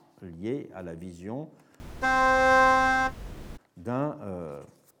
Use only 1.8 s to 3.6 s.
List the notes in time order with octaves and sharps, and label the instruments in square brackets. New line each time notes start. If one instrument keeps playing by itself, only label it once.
[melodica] C4 C5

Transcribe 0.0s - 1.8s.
lié à la vision